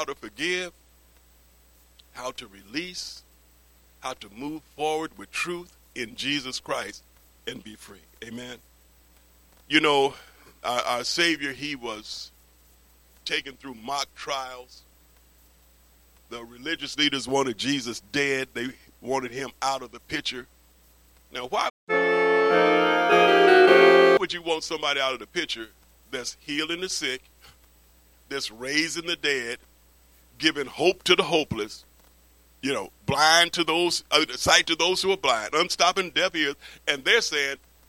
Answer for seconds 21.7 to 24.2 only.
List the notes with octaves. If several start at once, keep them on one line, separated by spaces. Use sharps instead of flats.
F3 A3 C#4 A4
F3 A#3 D#4
F3 A#3 D#4 G#4
G4
F#4
F3 A3 C#4 G4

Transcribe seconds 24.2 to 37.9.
would you want somebody out of the picture that's healing the sick, that's raising the dead, giving hope to the hopeless, you know, blind to those, uh, sight to those who are blind, unstopping deaf ears, and they're saying,